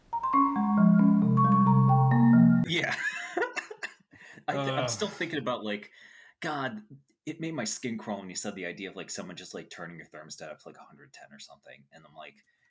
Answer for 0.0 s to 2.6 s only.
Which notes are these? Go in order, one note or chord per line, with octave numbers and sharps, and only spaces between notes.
A#5
C6
C#4 C#6
G#3
F3
C#4
C3
C#6
G3
C#6
C3 A#5
C3 G5
A#3
F3